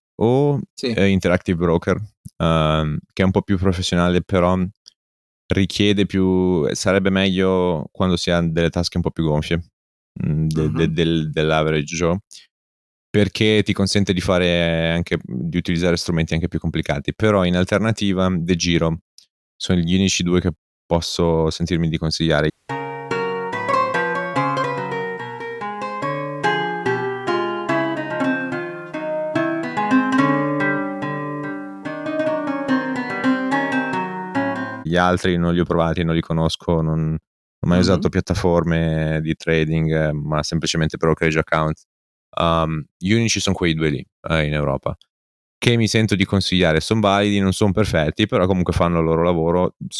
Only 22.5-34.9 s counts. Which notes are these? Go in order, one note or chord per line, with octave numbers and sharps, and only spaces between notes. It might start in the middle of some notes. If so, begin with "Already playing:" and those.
C#3 A#4
F#3 A#4
A2 B4
C#5
C5
F3 B4
C#5
C#3 C5
C5
B4
F#3
A#4
B2 A#4
A#4
G#3
C5
D3 C#5
F3 G#4
B2 G4
G#3 F4
C#3 E4
D#4
F3
C#4
C4
D#3 F4
F#3 D#4
D#3 E4
B3
G#3
C4
C4
D3 C#4
G3
D3
G3
D#3 D4
D#4
D#4
F#3 D4
C#4
D#3 C4
B3
G3
C4
D#3 C#4
C4
F#3
A2 C#4
C4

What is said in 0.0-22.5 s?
o Mm. Sì. eh, Interactive Broker, ehm, che è un po' più professionale, però richiede più, sarebbe meglio quando si ha delle tasche un po' più gonfie mm, de- Mhm. de- del- dell'average Joe, perché ti consente di fare anche, di utilizzare strumenti anche più complicati. Però in alternativa, De Giro sono gli unici due che posso sentirmi di consigliare.